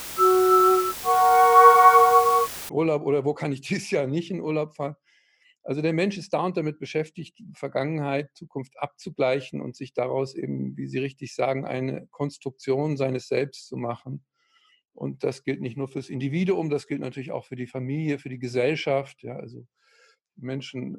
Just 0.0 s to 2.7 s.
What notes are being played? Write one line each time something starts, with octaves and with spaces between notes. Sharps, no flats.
F#4 E6
A#4 F#5 C#6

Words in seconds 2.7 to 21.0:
Urlaub oder wo kann ich dieses Jahr nicht in Urlaub fahren. Also der Mensch ist dauernd damit beschäftigt, Vergangenheit, Zukunft abzugleichen und sich daraus eben, wie Sie richtig sagen, eine Konstruktion seines Selbst zu machen. Und das gilt nicht nur fürs Individuum, das gilt natürlich auch für die Familie, für die Gesellschaft. Ja, also Menschen